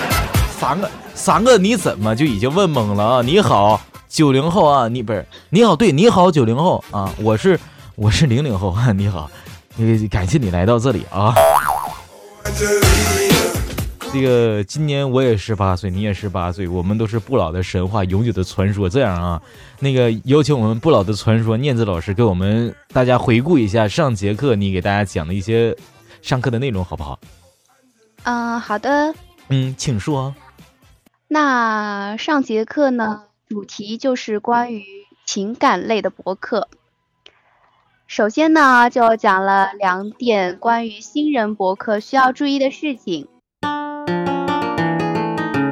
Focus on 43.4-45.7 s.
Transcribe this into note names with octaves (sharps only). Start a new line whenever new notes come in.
D4
F3
C#4
D4
A#3
E3
G#4
A3
D#4
C#3